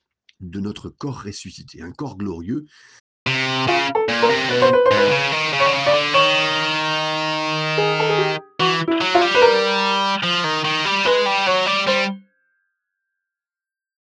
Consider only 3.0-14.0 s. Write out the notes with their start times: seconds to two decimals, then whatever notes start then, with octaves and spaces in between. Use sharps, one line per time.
3.27 C3
3.68 C#3 F4
3.95 A4
4.09 A#2
4.22 A#4
4.29 C3
4.49 B2 B4
4.61 C5
4.73 B4
4.86 C5
4.91 G#2
4.97 B4
5.07 D3
5.11 C#3
5.32 D#3
5.53 C#3
5.60 C#5
5.66 D3
5.73 C#3
5.86 D5
5.94 D3
6.14 D#3 C#5
7.78 G#4
8.00 A4
8.09 G#4
8.18 G4
8.59 E3 F#4
8.88 E4
9.01 F#3
9.15 F4
9.21 G3
9.35 B4
9.42 A#4
10.23 F3
10.44 D#3
10.65 D#3
10.85 G3
11.05 G#3 B4
11.26 G3
11.47 F#3 C#5
11.67 G3
11.87 G3 C5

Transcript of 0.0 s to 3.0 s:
de notre corps ressuscité, un corps glorieux